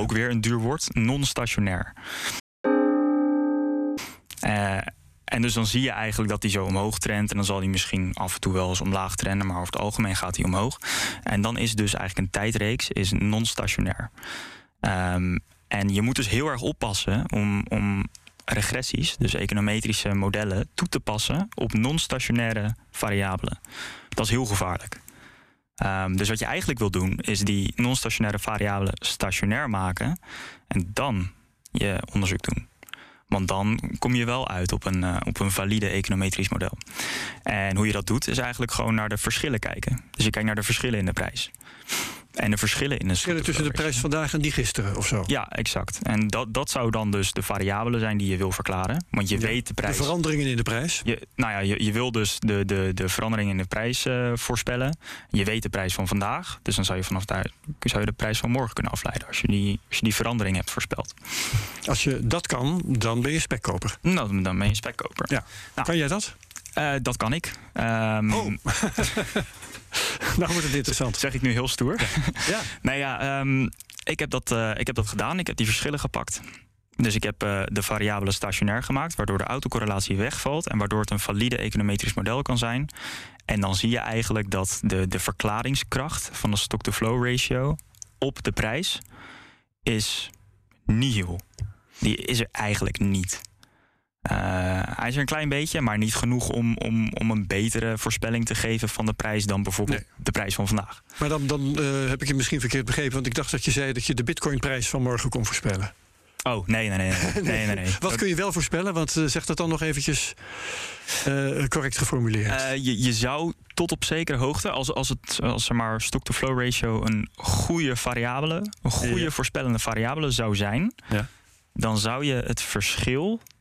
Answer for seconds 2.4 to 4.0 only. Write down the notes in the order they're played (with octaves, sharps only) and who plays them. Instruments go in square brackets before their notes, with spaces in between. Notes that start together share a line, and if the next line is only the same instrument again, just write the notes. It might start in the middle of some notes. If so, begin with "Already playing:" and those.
[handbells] C4 D4 G#4 C5